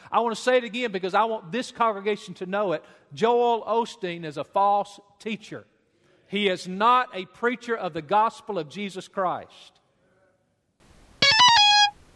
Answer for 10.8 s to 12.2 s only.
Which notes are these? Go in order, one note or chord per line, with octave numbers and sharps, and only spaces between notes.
C#5
A5
B5
A#5
G#5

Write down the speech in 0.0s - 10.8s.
I want to say it again because I want this congregation to know it. Joel Osteen is a false teacher. He is not a preacher of the gospel of Jesus Christ.